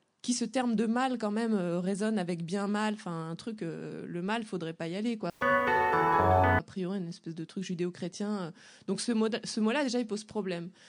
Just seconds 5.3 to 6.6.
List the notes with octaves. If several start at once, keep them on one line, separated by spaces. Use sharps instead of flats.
B3 C#5 C#6
F#4 A4 A5
E3 A4 A5
G#4 G#5
F#2
A4 A5
B3